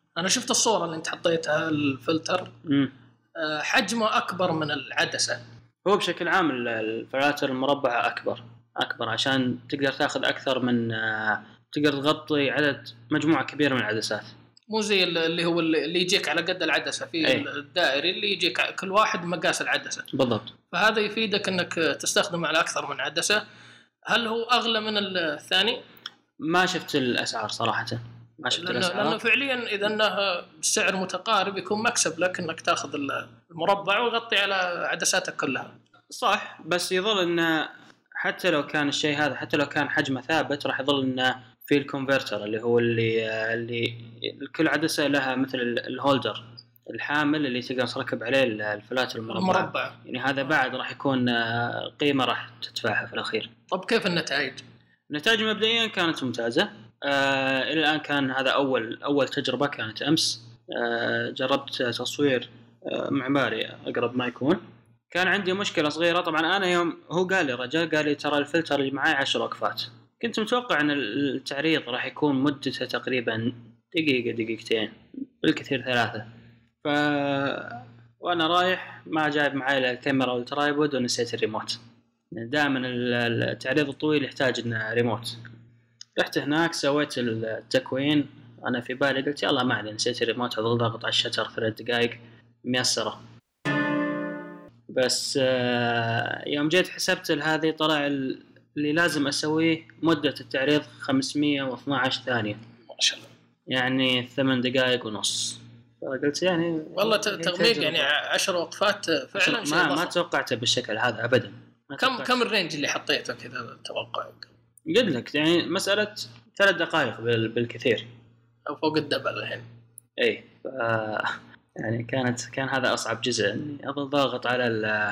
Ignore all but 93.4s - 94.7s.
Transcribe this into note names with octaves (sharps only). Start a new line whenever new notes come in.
F3 G#3 D4